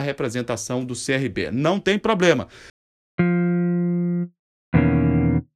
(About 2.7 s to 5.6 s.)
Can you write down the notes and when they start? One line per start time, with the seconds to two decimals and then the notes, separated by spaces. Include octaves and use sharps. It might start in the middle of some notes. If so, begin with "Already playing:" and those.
3.19 F3
4.74 E2 B2 D#3 A#3 C#4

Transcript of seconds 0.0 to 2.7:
representação do CRB. Não tem problema,